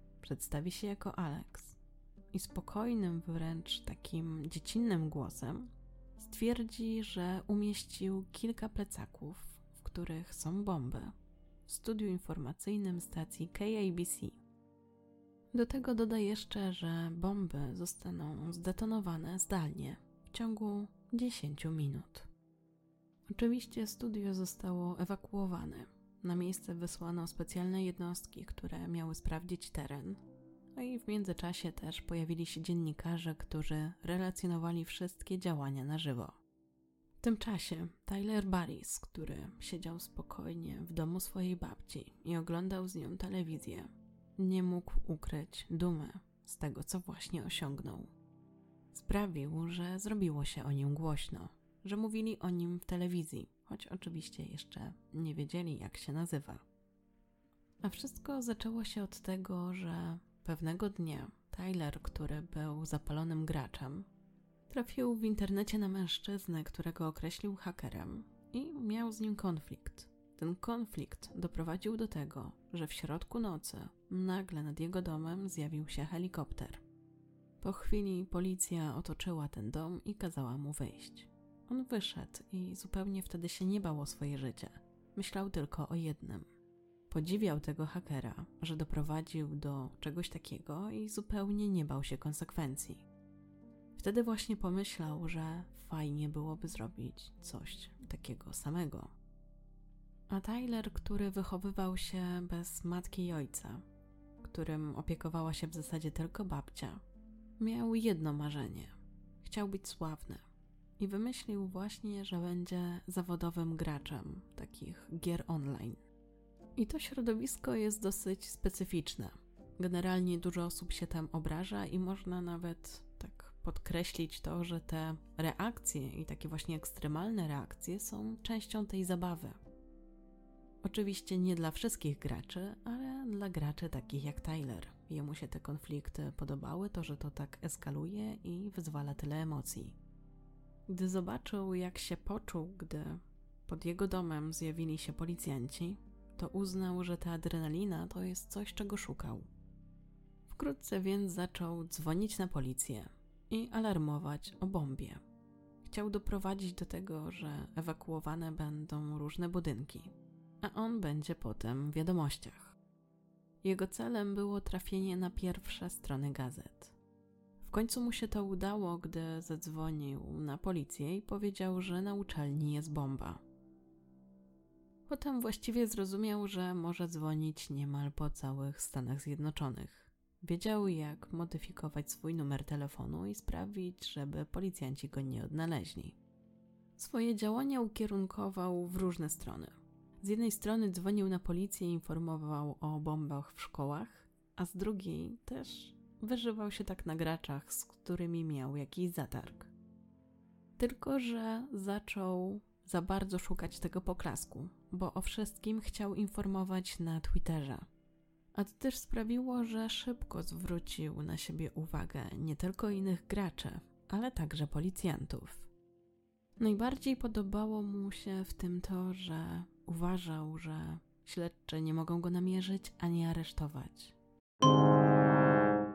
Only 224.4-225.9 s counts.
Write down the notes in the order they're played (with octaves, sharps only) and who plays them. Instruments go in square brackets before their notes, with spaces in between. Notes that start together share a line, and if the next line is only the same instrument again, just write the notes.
[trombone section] C2 G#2 [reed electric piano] D3 C4 [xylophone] C6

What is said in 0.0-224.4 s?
przedstawi się jako Alex i spokojnym, wręcz takim dziecinnym głosem stwierdzi, że umieścił kilka plecaków, w których są bomby, w studiu informacyjnym stacji KABC. Do tego doda jeszcze, że bomby zostaną zdetonowane zdalnie w ciągu 10 minut. Oczywiście studio zostało ewakuowane. Na miejsce wysłano specjalne jednostki, które miały sprawdzić teren. No i w międzyczasie też pojawili się dziennikarze, którzy relacjonowali wszystkie działania na żywo. W tym czasie Tyler Barris, który siedział spokojnie w domu swojej babci i oglądał z nią telewizję, nie mógł ukryć dumy z tego, co właśnie osiągnął sprawił, że zrobiło się o nim głośno, że mówili o nim w telewizji, choć oczywiście jeszcze nie wiedzieli, jak się nazywa. A wszystko zaczęło się od tego, że pewnego dnia Tyler, który był zapalonym graczem, trafił w internecie na mężczyznę, którego określił hakerem i miał z nim konflikt. Ten konflikt doprowadził do tego, że w środku nocy nagle nad jego domem zjawił się helikopter. Po chwili policja otoczyła ten dom i kazała mu wyjść. On wyszedł i zupełnie wtedy się nie bał o swoje życie. Myślał tylko o jednym. Podziwiał tego hakera, że doprowadził do czegoś takiego i zupełnie nie bał się konsekwencji. Wtedy właśnie pomyślał, że fajnie byłoby zrobić coś takiego samego. A Tyler, który wychowywał się bez matki i ojca, którym opiekowała się w zasadzie tylko babcia, miał jedno marzenie. Chciał być sławny. I wymyślił właśnie, że będzie zawodowym graczem takich gier online. I to środowisko jest dosyć specyficzne. Generalnie dużo osób się tam obraża i można nawet tak podkreślić to, że te reakcje i takie właśnie ekstremalne reakcje są częścią tej zabawy. Oczywiście nie dla wszystkich graczy, ale dla graczy takich jak Tyler. Jemu się te konflikty podobały, to że to tak eskaluje i wyzwala tyle emocji. Gdy zobaczył, jak się poczuł, gdy pod jego domem zjawili się policjanci, to uznał, że ta adrenalina to jest coś, czego szukał. Wkrótce więc zaczął dzwonić na policję i alarmować o bombie. Chciał doprowadzić do tego, że ewakuowane będą różne budynki, a on będzie potem w wiadomościach. Jego celem było trafienie na pierwsze strony gazet. W końcu mu się to udało, gdy zadzwonił na policję i powiedział, że na uczelni jest bomba. Potem właściwie zrozumiał, że może dzwonić niemal po całych Stanach Zjednoczonych. Wiedział, jak modyfikować swój numer telefonu i sprawić, żeby policjanci go nie odnaleźli. Swoje działania ukierunkował w różne strony. Z jednej strony dzwonił na policję i informował o bombach w szkołach, a z drugiej też wyżywał się tak na graczach, z którymi miał jakiś zatarg. Tylko, że zaczął za bardzo szukać tego poklasku, bo o wszystkim chciał informować na Twitterze. A to też sprawiło, że szybko zwrócił na siebie uwagę nie tylko innych graczy, ale także policjantów. Najbardziej podobało mu się w tym to, że uważał, że śledczy nie mogą go namierzyć ani aresztować.